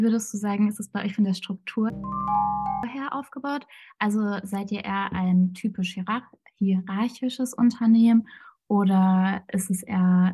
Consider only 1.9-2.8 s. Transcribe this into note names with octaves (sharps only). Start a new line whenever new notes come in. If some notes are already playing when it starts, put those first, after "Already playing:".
Already playing: C2 C3 D#3 G3
C6
D6
C6
G#5
A#5
G5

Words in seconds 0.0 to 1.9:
würdest du sagen, ist es bei euch von der Struktur